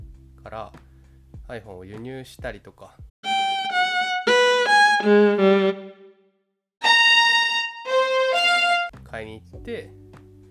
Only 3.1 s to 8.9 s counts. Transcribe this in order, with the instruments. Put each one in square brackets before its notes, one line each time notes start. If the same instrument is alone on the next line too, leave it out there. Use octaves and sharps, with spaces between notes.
[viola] G5
F#5
B4
G#5
G#3
G3
[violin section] A#5
C5
F5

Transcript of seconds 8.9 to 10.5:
買いに行って